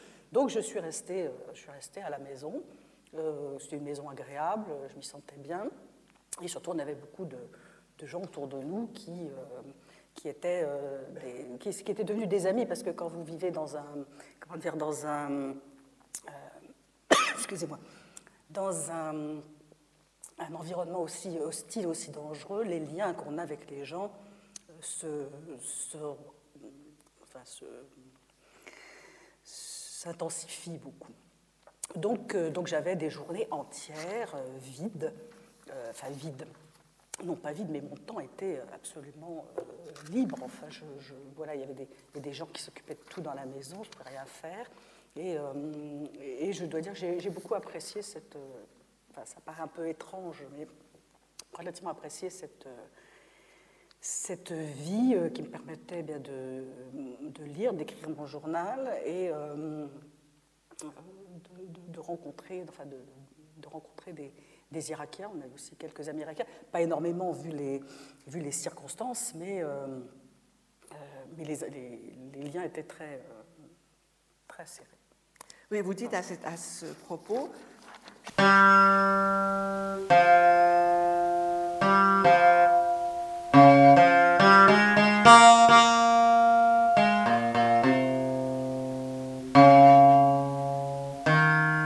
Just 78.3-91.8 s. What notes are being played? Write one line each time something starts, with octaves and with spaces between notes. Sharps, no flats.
G3
F3
G3
F3
C#3
F3
G3
G#3
G#3
A#3
A#3
G#3
A#2
A#2
C3
C#3
D#3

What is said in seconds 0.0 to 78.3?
Donc je suis restée, euh, je suis restée à la maison. Euh, c'était une maison agréable, je m'y sentais bien. Et surtout, on avait beaucoup de, gens autour de nous qui, qui, étaient, qui, étaient devenus des amis, parce que quand vous vivez dans un, comment dire, dans un excusez-moi, dans un, environnement aussi hostile, aussi dangereux, les liens qu'on a avec les gens euh, se, s'intensifient beaucoup. Donc, euh, donc j'avais des journées entières vides, enfin vides, non pas vides, mais mon temps était absolument libre. Enfin, je, voilà, il y avait des, des gens qui s'occupaient de tout dans la maison, je ne pouvais rien faire. Euh, et, je dois dire que j'ai beaucoup apprécié cette. Euh, enfin, ça paraît un peu étrange, mais relativement apprécié cette, euh, cette vie qui me permettait eh bien de, de lire, d'écrire mon journal et de, rencontrer, enfin de, rencontrer des, des, Irakiens. On a aussi quelques amis irakiens, pas énormément vu les, vu les circonstances, mais, mais les, les, les, liens étaient très, très serrés. Oui, vous dites à, ce propos,